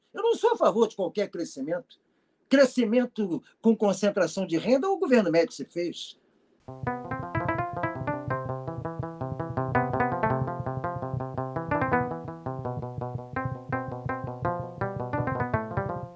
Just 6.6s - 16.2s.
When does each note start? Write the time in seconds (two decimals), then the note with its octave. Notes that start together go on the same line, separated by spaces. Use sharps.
6.68 C3
6.87 C3 B3
7.05 F3
7.11 C4
7.23 F3
7.35 E4
7.40 F3
7.49 E4
7.58 F3 F4
7.77 F3
7.83 E4
7.95 C3
8.07 D4
8.13 C3
8.30 C3 C4
8.49 C3
8.68 E3
8.85 E3
9.03 E3
9.21 C3
9.40 E3
9.57 C3
9.75 C3 B3
9.93 C3
10.00 B3
10.12 F3
10.23 A3
10.30 C3
10.47 F3
10.66 C3
10.84 F3
11.02 C3
11.20 C3
11.38 C3
11.56 E3
11.71 E3 D4
11.82 C4
11.92 E3 B3
12.11 E3
12.28 E3
12.46 C3
12.65 B2
12.82 B2
13.01 B2
13.18 B2
13.36 B2 C4
13.55 B2
13.73 B2 C4
13.92 B2
14.09 B2 C4
14.27 B2
14.45 B2 F3
14.63 B2
14.81 B2 G3
15.00 B2
15.13 B2 D4
15.27 C4
15.35 B2 B3
15.53 A2 A3
15.71 F3
15.77 G3
15.89 F3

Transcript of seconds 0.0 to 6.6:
Eu não sou a favor de qualquer crescimento. Crescimento com concentração de renda, o governo Médici fez.